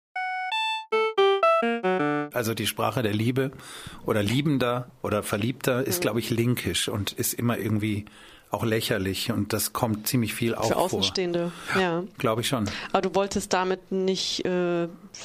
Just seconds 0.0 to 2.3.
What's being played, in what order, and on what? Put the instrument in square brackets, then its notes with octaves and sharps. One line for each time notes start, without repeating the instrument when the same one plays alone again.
[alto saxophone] F#5
A5
A4
G4
E5
A#3
F#3
D3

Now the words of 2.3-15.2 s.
Also die Sprache der Liebe oder Liebender oder Verliebter ist, glaube ich, linkisch und ist immer irgendwie auch lächerlich und das kommt ziemlich viel auch für vor. Außenstehende, ja. Glaube ich schon. Aber du wolltest damit nicht äh,